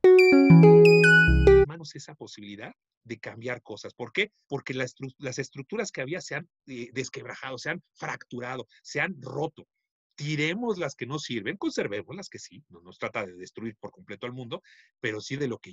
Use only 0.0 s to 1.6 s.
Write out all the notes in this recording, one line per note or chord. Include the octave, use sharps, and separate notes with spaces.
F#4
D7
C#4
E3
G#4
D#7
F#6
C2
G4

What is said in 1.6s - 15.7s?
manos esa posibilidad de cambiar cosas. ¿Por qué? Porque las, estructuras que había se han eh, desquebrajado, se han fracturado, se han roto. Tiremos las que no sirven, conservemos las que sí, no nos trata de destruir por completo al mundo, pero sí de lo que